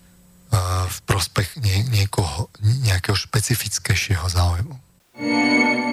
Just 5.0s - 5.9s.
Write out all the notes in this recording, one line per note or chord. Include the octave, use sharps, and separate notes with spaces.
B2 A#3 D4 C#7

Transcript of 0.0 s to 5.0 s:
v prospech nie, niekoho, nejakého špecifickejšieho záujmu.